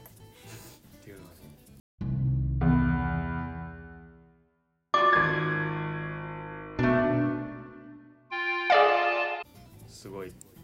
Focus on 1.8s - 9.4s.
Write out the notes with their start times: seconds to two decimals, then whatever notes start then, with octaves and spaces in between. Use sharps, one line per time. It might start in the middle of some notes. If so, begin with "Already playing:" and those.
2.01 C2 D#3
2.61 E2
4.94 F4 F#4 D5 D6
5.13 G#1 G#6
6.79 B2 A3 D4
8.31 F4 G5
8.70 F4 G#4 D5 F5 A5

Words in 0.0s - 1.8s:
ていうのはね